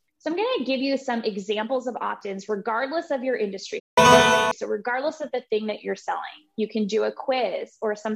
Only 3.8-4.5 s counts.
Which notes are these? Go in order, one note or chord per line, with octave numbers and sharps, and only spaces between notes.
A3 B4
B3
A3
B4